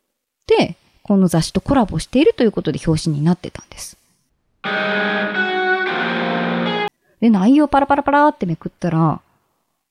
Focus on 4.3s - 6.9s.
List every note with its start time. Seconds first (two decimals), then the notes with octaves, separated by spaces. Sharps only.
4.65 G3 G#3 D#4
5.36 F#4
5.87 F3 A#3 F4 G4
6.66 G#4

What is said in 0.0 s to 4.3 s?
で、この雑誌とコラボしているということで表紙になってたんです。